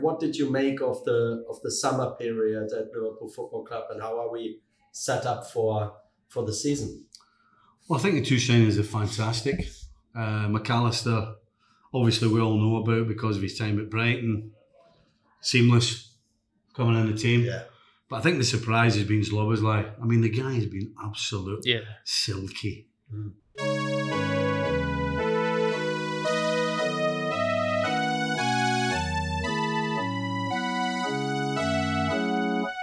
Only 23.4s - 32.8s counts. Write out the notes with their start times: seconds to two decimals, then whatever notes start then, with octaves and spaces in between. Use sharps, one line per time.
23.58 C#3 G#3 D#4 C#5
24.11 G#2 D#3 G#3 C#4 B4
24.64 D#2 C#3 E3 G#3 C#4 B4
25.17 E3 A3 E4 A4
25.71 D#3 G#3 D#4 F#4 B4
26.24 E3 A3 D#4 D#5
26.78 D#3 F#3 B3 E4 A4 D#5
27.31 G#2 F#3 B3 E5
27.83 D#3 A3 C#4 E4 B4 F#5
28.37 B2 A3 C#4 F#4 G#5
28.90 E2 D#3 F#3 A5
29.43 D#3 A3 E4 G#4 B5
29.97 A2 F#3 C#4
30.50 F#3 B3 E4 F#5
31.04 C#3 G#3 C#4 E4 G#4
31.56 F#2 D#3 A3 C#4 E5
32.10 F#3 A3 C#4 E4 G#4 F#5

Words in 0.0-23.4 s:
what did you make of the of the summer period at Liverpool Football Club, and how are we set up for for the season? Well, I think the two signings are fantastic. Uh, Mac Allister, obviously, we all know about because of his time at Brighton. Seamless coming in the team. Yeah. But I think the surprise has been Szoboszlai. I mean, the guy has been absolute Yeah. silky. Mm.